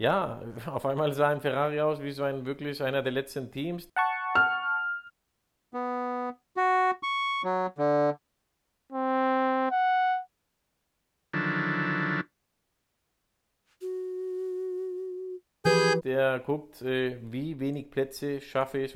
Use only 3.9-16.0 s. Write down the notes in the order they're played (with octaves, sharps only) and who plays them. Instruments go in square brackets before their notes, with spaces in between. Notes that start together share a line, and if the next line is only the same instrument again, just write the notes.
[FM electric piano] F#5 A5 C#6
[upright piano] F6
[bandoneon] B3
F#4
C#6
F#3
D3
[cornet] C4
F#5
[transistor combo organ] D3 D#3 F3 F#3 D4 E4
[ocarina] F#4
[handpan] E3 F3 B4 [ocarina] G4 [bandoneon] G#4 G#5 G6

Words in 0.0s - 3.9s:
ja, auf einmal sah ein Ferrari aus wie so ein wirklich einer der letzten Teams,